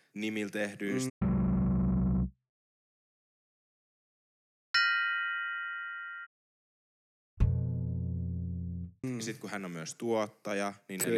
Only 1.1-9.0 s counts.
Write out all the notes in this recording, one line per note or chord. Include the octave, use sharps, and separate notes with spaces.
C2 F#3 G#3
F6 G6 A#6 B6 D#7 F#7
F2 B2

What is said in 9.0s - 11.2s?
Mm. Sitten kun hän on myös tuottaja, niin Kyllä.